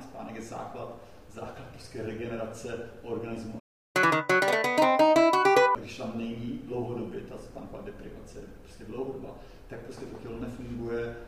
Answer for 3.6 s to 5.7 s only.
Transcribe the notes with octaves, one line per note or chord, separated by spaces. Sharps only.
F#3
E3
D#3
F#3
G3
B3
A3
B3
D#4
C4
D#4
E4
F#4
G4
B4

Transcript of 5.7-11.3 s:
A když tam není dlouhodobě ta spánková deprivace, prostě dlouhodobá, tak prostě to tělo nefunguje.